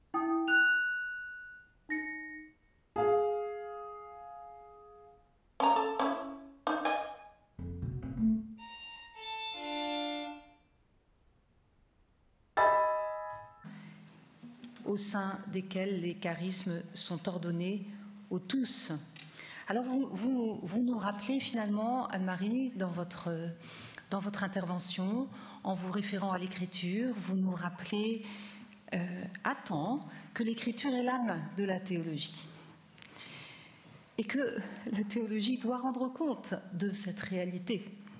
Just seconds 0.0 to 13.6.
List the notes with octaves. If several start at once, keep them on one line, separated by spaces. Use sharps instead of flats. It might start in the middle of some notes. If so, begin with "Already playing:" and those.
E4 G5 D#6
F#6 F7
D#4 A#6 C#7
G#4 F5
C#4 A#5
A4
C#4 E4
D#4
D#5 G#5
F2
B2
C4
A3
A#5
A4 A5
D4 F4
D#5 G#5 B5 E6 A6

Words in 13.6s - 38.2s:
au sein desquels les charismes sont ordonnés aux tous. Alors vous, nous rappelez finalement, Anne-Marie, dans votre intervention, en vous référant à l'écriture, vous nous rappelez euh, temps que l'écriture est l'âme de la théologie et que la théologie doit rendre compte de cette réalité